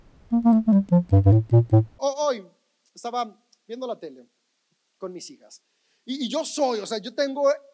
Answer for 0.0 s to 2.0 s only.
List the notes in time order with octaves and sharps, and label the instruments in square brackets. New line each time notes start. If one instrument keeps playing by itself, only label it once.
[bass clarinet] A#3
A#3
A3
A3
G3
F3
G2
G2
A2
A#2
A2